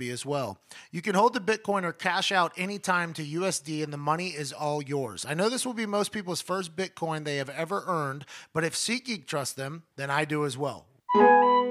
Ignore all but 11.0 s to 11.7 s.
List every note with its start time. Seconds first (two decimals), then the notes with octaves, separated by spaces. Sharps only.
11.09 B5
11.14 G#3
11.20 B3 G#5
11.42 B5